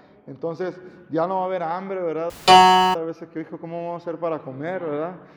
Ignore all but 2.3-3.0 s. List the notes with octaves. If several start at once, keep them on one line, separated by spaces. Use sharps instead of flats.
F#3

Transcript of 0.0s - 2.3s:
Entonces ya no va a haber hambre, ¿verdad?